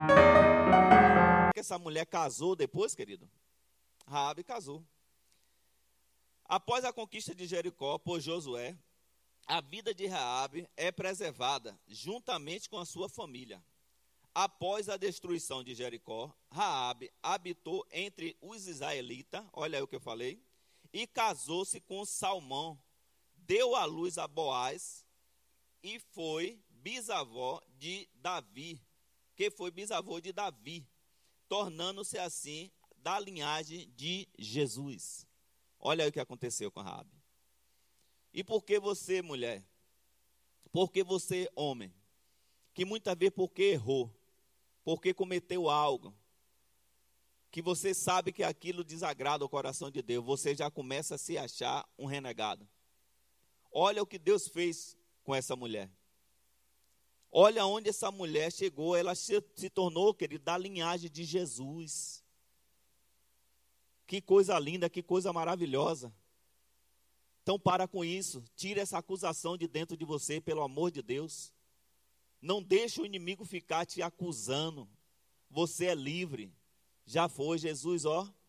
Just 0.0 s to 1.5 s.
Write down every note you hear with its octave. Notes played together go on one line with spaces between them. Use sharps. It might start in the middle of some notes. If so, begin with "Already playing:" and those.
Already playing: D#3
C#5
E2 D5
D#5
E2
F#3
F#5
E1 F#5
F3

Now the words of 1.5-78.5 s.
que essa mulher casou depois, querido? Raabe casou. Após a conquista de Jericó por Josué, a vida de Raabe é preservada juntamente com a sua família. Após a destruição de Jericó, Raabe habitou entre os israelitas, olha aí o que eu falei, e casou-se com Salmão, deu à luz a Boaz e foi bisavó de Davi, que foi bisavô de Davi, tornando-se assim da linhagem de Jesus. Olha aí o que aconteceu com Raabe. E por que você, mulher? Por que você, homem? Que muitas vezes porque errou, porque cometeu algo que você sabe que aquilo desagrada o coração de Deus, você já começa a se achar um renegado. Olha o que Deus fez com essa mulher. Olha onde essa mulher chegou, ela se, se tornou, querido, da linhagem de Jesus. Que coisa linda, que coisa maravilhosa. Então para com isso, tira essa acusação de dentro de você, pelo amor de Deus. Não deixe o inimigo ficar te acusando. Você é livre. Já foi, Jesus, ó,